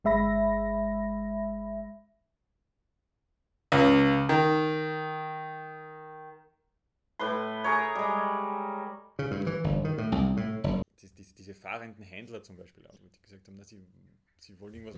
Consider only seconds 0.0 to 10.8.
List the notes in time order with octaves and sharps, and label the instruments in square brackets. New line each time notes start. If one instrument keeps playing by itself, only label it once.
[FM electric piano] G1 G#3 E5 B5 A#6
[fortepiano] C#2
D#3
[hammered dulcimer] A2 B4 C6
G#4 A#4 C#5
G3 G#3
[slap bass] C#3
G2
E3
G1
D#3
A2
C2
A2
F#1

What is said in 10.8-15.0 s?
die, die, diese fahrenden Händler zum Beispiel, die gesagt haben, dass sie, sie wollen irgendwas